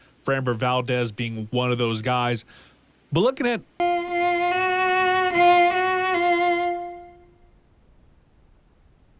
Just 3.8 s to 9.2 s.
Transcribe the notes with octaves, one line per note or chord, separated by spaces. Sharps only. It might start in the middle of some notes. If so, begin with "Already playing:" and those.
Already playing: F4
F4
F#4
F4
F#4
F4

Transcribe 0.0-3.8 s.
Framber Valdez being one of those guys. But looking at